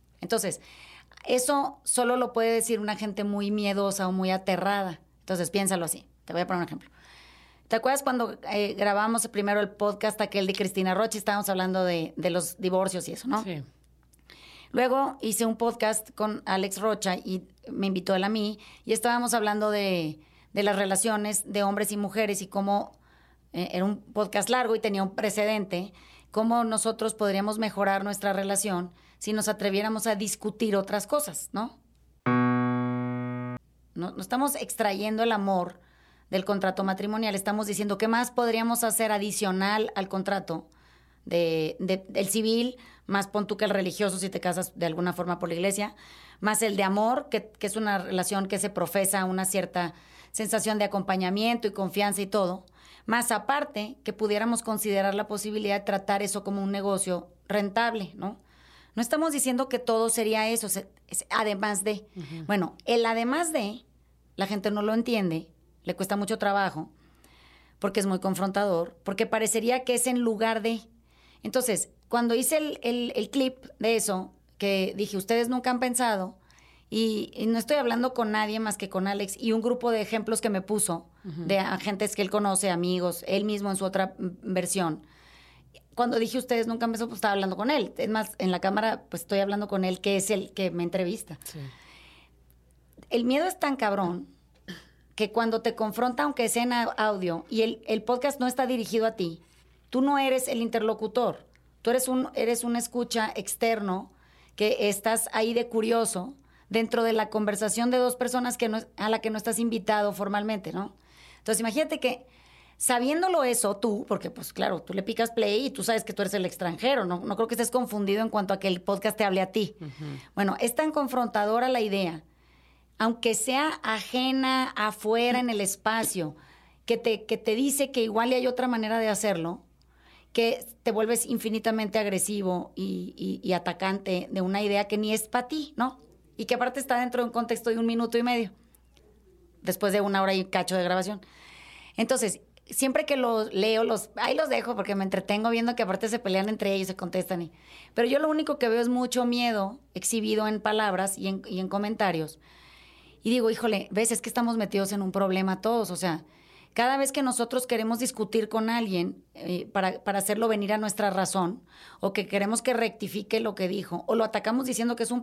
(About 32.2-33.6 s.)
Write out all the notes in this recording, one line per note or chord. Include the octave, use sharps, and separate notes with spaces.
B2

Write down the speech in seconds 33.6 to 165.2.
No, no estamos extrayendo el amor del contrato matrimonial, estamos diciendo qué más podríamos hacer adicional al contrato de, del civil, más pon tú que el religioso si te casas de alguna forma por la iglesia, más el de amor, que, que es una relación que se profesa una cierta sensación de acompañamiento y confianza y todo, más aparte que pudiéramos considerar la posibilidad de tratar eso como un negocio rentable, ¿no? No estamos diciendo que todo sería eso, además de. Bueno, el además de, la gente no lo entiende, le cuesta mucho trabajo, porque es muy confrontador, porque parecería que es en lugar de. Entonces, cuando hice el, clip de eso, que dije, ustedes nunca han pensado, Y, y no estoy hablando con nadie más que con Alex y un grupo de ejemplos que me puso de agentes que él conoce, amigos, él mismo en su otra versión. Cuando dije ustedes nunca me pues estaba hablando con él. Es más, en la cámara pues estoy hablando con él, que es el que me entrevista. Sí. El miedo es tan cabrón que cuando te confronta, aunque sea en au- audio, y el, el podcast no está dirigido a ti, tú no eres el interlocutor. Tú eres un, eres un escucha externo que estás ahí de curioso dentro de la conversación de dos personas que no, a la que no estás invitado formalmente, ¿no? Entonces imagínate que sabiéndolo eso tú, porque pues claro, tú le picas play y tú sabes que tú eres el extranjero, no, no creo que estés confundido en cuanto a que el podcast te hable a ti. Bueno, es tan confrontadora la idea aunque sea ajena afuera en el espacio, que te, que te dice que igual y hay otra manera de hacerlo, que te vuelves infinitamente agresivo y, y- atacante de una idea que ni es para ti, ¿no? Y que aparte está dentro de un contexto de un minuto y medio, después de una hora y cacho de grabación. Entonces, siempre que los leo, los, ahí los dejo porque me entretengo viendo que aparte se pelean entre ellos, se contestan. Y, pero yo lo único que veo es mucho miedo exhibido en palabras y en, y en comentarios. Y digo, híjole, ves, es que estamos metidos en un problema todos. O sea, cada vez que nosotros queremos discutir con alguien eh, para, para hacerlo venir a nuestra razón, o que queremos que rectifique lo que dijo, o lo atacamos diciendo que es un